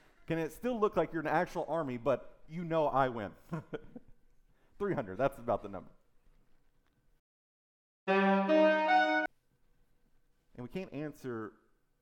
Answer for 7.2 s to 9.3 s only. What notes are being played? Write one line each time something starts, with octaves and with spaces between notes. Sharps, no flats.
G3
D#4
F#5